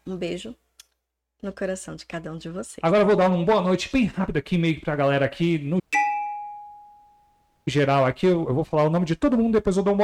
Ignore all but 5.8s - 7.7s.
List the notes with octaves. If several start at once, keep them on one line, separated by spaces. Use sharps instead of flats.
G#5 B6 D7 E7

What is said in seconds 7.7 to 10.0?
geral aqui, eu, eu, vou falar o nome de todo mundo, depois eu dou uma